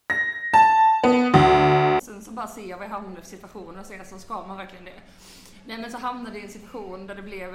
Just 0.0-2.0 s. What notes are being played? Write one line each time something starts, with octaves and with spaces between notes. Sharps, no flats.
A#6
A5
B3
D2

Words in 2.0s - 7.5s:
sen så bara se vad jag hamnar i situationen och se så ska man verkligen det. Nej men så hamnade jag i en situation där det blev